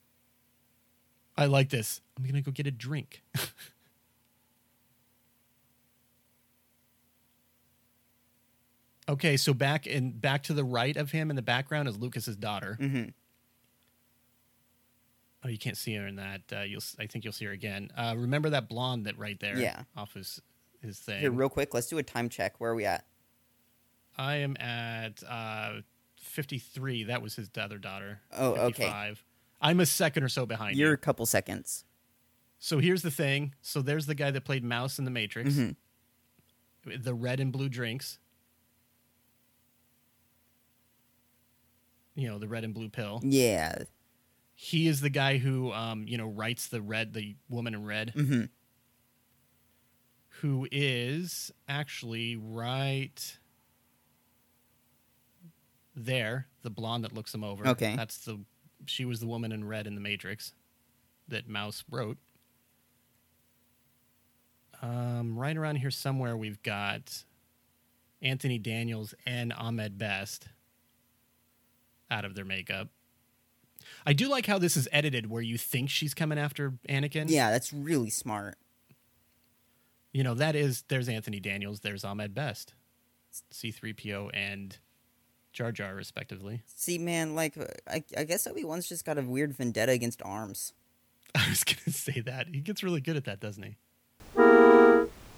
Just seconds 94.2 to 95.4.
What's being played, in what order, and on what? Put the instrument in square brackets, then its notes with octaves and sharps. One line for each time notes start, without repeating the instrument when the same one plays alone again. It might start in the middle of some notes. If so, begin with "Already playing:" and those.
[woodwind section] A#3 B3 E4 G4 G#4 A#4